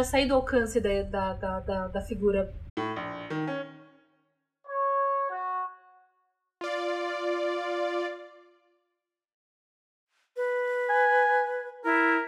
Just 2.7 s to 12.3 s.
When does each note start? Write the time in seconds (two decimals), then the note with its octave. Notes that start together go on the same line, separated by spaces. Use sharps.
2.77 A2
2.96 A#1
3.30 D#3
3.47 C#4
4.67 C#5
5.30 F#4
6.61 F4 D5
10.37 B4
10.90 G#5
11.85 E4 A#4